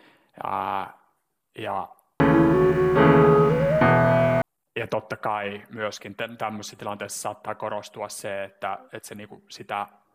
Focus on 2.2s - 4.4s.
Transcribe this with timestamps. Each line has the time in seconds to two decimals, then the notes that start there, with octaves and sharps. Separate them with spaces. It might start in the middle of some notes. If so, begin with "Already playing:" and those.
Already playing: D#2 C#3 E3 A3 C#4
2.32 E4
2.53 F#4
2.75 F#4
2.96 D#2 C#3 E3 A3 C#4 G#4
3.51 B4
3.61 C#5
3.71 D#5
3.81 E1 E2 B2 E5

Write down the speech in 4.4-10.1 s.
ja, totta kai myöskin tämmöisessä tilanteessa saattaa korostua se, että, että se niinku sitä